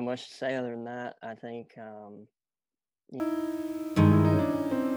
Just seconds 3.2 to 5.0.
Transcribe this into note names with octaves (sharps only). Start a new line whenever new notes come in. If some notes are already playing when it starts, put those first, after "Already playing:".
Already playing: D#4 E4
G2 D#3 G#3 D#4
E4
D#4
C#4
D4
C#4
C4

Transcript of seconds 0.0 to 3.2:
much to say other than that. I think um, you